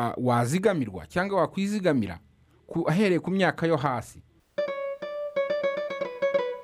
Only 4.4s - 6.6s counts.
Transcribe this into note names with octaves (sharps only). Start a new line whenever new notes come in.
D5
C#5
D5
C#5
D5
C#5
D5
C#5
C#5
B4
C#5
C#5
B4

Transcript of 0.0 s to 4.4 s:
wazigamirwa cyangwa wakwizigamira ahereye ku myaka yo hasi